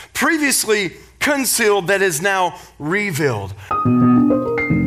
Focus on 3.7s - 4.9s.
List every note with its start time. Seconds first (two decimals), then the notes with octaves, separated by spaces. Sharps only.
3.71 D#6
3.85 B2
4.01 B2
4.16 D4
4.30 C5
4.45 A#4
4.58 C7
4.70 F1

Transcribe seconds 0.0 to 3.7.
previously concealed that is now revealed.